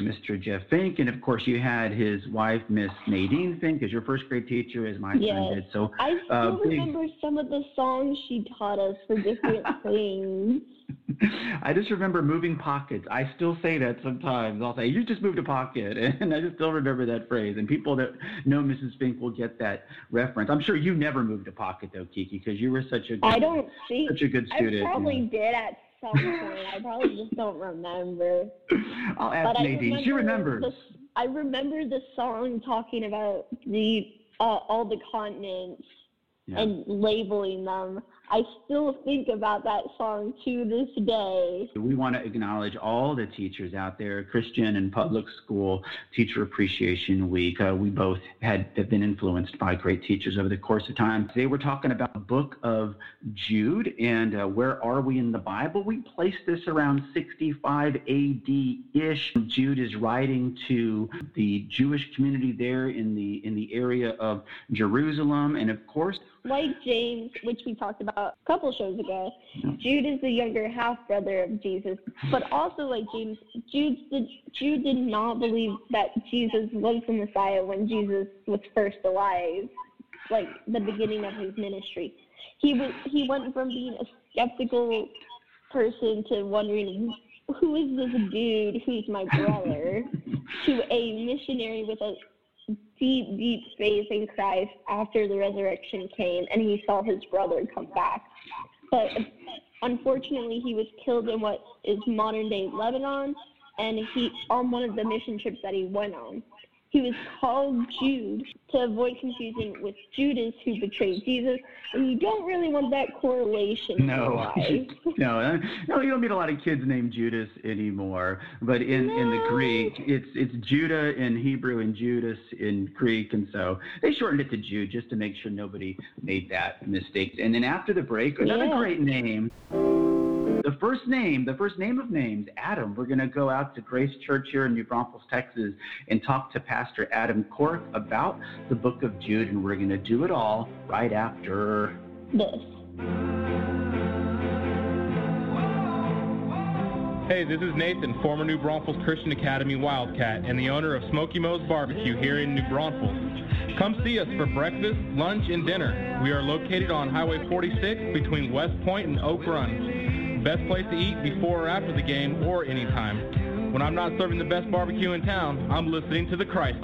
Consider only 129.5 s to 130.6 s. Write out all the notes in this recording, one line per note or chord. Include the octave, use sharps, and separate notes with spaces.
E3 G3 C4 E4 G4
D3 F3 A3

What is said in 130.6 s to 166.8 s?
the first name, the first name of names, Adam. We're going to go out to Grace Church here in New Braunfels, Texas, and talk to Pastor Adam Cork about the Book of Jude, and we're going to do it all right after. this. Hey, this is Nathan, former New Braunfels Christian Academy Wildcat and the owner of Smokey Mo's Barbecue here in New Braunfels. Come see us for breakfast, lunch, and dinner. We are located on Highway 46 between West Point and Oak Run. Best place to eat before or after the game or anytime. When I'm not serving the best barbecue in town, I'm listening to the Christ